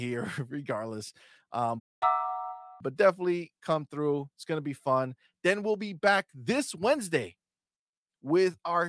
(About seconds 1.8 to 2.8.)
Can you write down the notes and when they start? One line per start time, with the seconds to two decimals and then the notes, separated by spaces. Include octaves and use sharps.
2.02 E5 F#5 A#5 D6 E6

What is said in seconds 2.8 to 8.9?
but definitely come through. It's gonna be fun. Then we'll be back this Wednesday with our